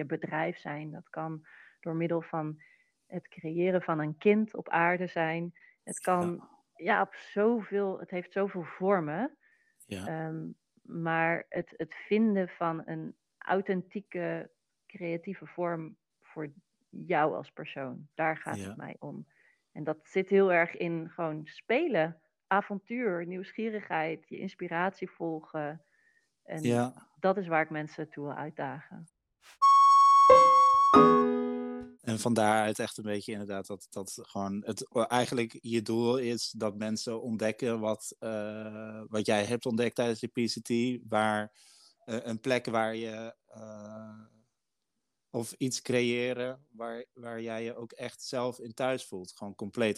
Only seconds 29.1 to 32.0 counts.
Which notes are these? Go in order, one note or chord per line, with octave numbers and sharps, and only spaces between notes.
C#6
C5
B3 G#4 D#6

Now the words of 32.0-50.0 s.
En van daaruit echt een beetje inderdaad dat, dat gewoon het eigenlijk je doel is dat mensen ontdekken wat, uh, wat jij hebt ontdekt tijdens je PCT, waar uh, een plek waar je uh, of iets creëren waar, waar jij je ook echt zelf in thuis voelt, gewoon compleet